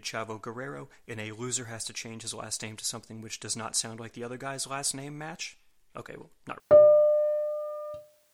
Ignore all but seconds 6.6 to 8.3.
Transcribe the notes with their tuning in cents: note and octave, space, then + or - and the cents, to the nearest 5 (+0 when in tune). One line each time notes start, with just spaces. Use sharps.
D5 +35